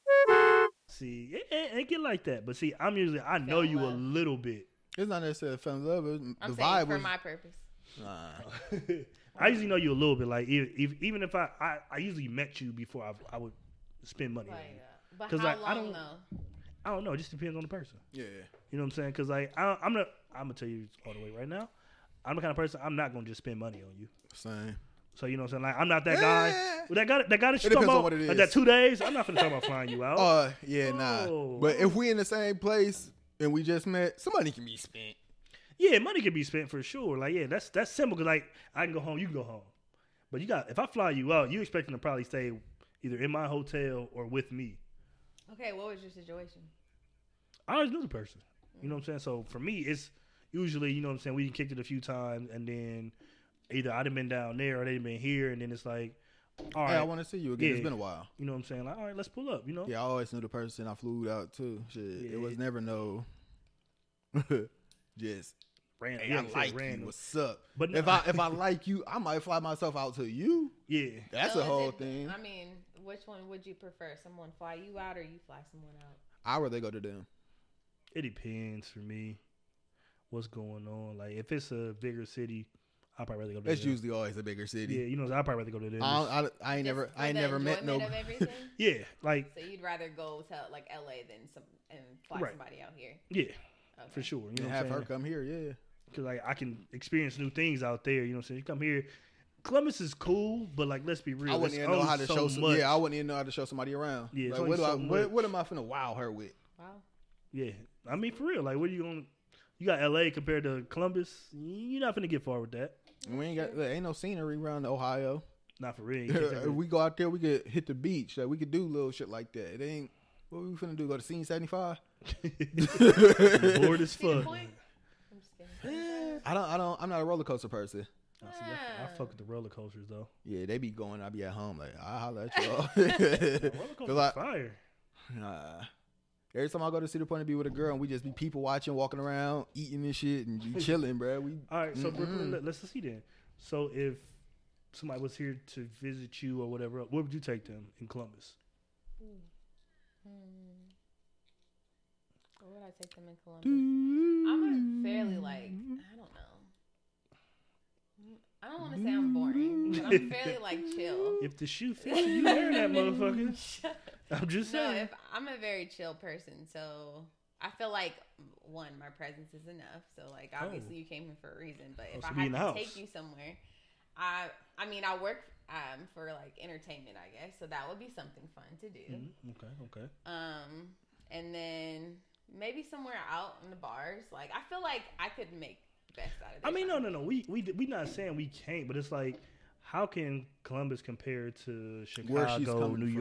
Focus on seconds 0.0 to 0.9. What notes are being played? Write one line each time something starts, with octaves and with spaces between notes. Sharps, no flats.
C#5
F#4 G#4 A4 C6